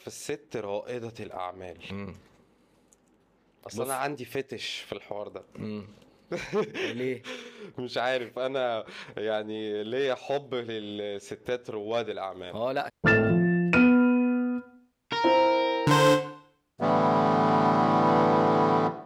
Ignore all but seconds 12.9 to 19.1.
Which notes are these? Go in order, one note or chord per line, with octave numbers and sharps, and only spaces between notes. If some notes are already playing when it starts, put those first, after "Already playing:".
G#1 A2 F6 A6 E7
F3
B3 F6 D#7
A#4
C4 E4
D3 C5
A2 D3 E3 G3 A3 B3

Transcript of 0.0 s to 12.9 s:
في الست رائدة الأعمال مم. أصل بص. أنا عندي فتش في الحوار ده مم. ليه؟ مش عارف. أنا يعني ليا حب للستات رواد الأعمال. آه لا